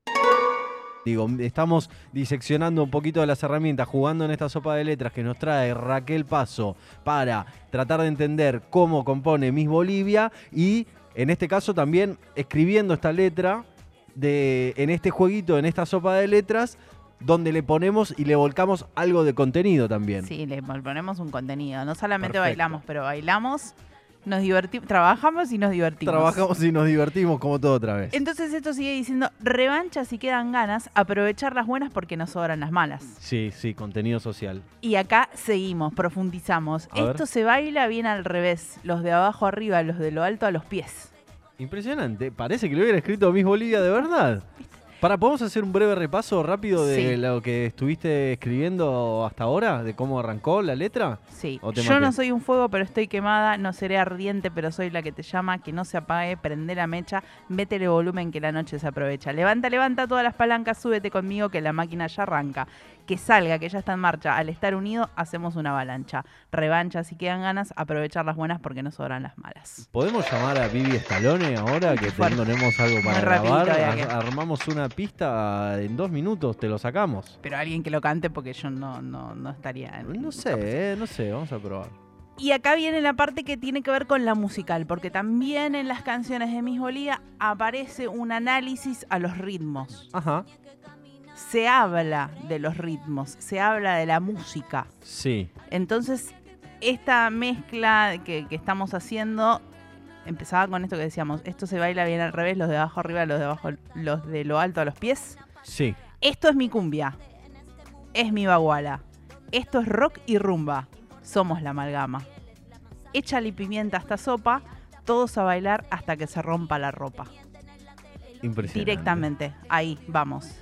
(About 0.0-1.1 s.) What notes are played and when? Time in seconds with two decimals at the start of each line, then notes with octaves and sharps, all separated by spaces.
0.07 A#5
0.15 C#5
0.23 B4
0.32 D6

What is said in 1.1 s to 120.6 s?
Digo, estamos diseccionando un poquito de las herramientas, jugando en esta sopa de letras que nos trae Raquel Paso para tratar de entender cómo compone Miss Bolivia y en este caso también escribiendo esta letra de, en este jueguito, en esta sopa de letras, donde le ponemos y le volcamos algo de contenido también. Sí, le ponemos un contenido. No solamente Perfecto. bailamos, pero bailamos, nos divertimos, trabajamos y nos divertimos. Trabajamos y nos divertimos como todo otra vez. Entonces esto sigue diciendo, revancha si quedan ganas, aprovechar las buenas porque nos sobran las malas. Sí, sí, contenido social. Y acá seguimos, profundizamos. A ver. Esto se baila bien al revés, los de abajo arriba, los de lo alto a los pies. Impresionante. Parece que lo hubiera escrito Miss Bolivia de verdad. Para, ¿podemos hacer un breve repaso rápido de Sí. lo que estuviste escribiendo hasta ahora? ¿De cómo arrancó la letra? Sí, ¿O te yo no soy un fuego, pero estoy quemada, no seré ardiente, pero soy la que te llama, que no se apague, prende la mecha, métele volumen que la noche se aprovecha. Levanta, levanta todas las palancas, súbete conmigo que la máquina ya arranca. Que salga, que ya está en marcha. Al estar unido, hacemos una avalancha. Revancha, si quedan ganas, aprovechar las buenas porque no sobran las malas. ¿Podemos llamar a Vivi Stallone ahora que tenemos algo para Muy grabar? que- Armamos una pista en dos minutos, te lo sacamos. Pero alguien que lo cante porque yo no, no, no estaría en No sé, eh, no sé, vamos a probar. Y acá viene la parte que tiene que ver con la musical, porque también en las canciones de Miss Bolivia aparece un análisis a los ritmos. Ajá, Se habla de los ritmos, se habla de la música. sí. Entonces, esta mezcla que, que estamos haciendo empezaba con esto que decíamos, esto se baila bien al revés, los de abajo arriba, los de abajo, los de lo alto a los pies. Sí, Esto es mi cumbia, es mi baguala, esto es rock y rumba, somos la amalgama. Échale pimienta a esta sopa, todos a bailar hasta que se rompa la ropa. impresionante. Directamente, ahí, vamos.